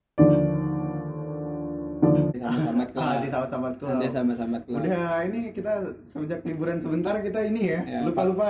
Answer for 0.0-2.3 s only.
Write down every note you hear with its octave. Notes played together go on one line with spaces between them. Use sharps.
D#2 D3 F3 D5
D#2 D3 F3 D5